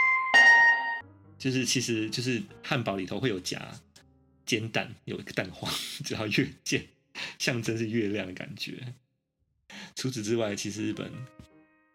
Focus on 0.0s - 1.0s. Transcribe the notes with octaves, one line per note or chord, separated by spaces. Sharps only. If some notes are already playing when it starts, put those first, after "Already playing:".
Already playing: C6
A#5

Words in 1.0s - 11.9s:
就是其实就是汉堡里头会有夹煎蛋，有一个蛋黄，只要月见，象征是月亮的感觉。除此之外，其实日本